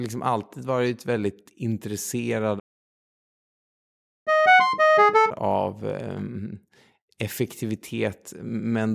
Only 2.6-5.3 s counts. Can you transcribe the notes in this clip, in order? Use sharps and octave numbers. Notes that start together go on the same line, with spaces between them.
D#5
F#5
C6
D#5
G#4
A4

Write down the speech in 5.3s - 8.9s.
av um, effektivitet, men